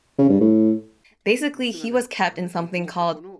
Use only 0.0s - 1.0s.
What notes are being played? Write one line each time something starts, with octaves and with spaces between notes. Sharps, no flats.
C#3
G2
A2